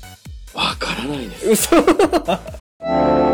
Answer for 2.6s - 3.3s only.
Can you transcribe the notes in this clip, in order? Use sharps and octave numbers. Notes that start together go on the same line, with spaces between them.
D2 D3 F3 A3 C4 E5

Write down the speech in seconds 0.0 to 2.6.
わからないです。嘘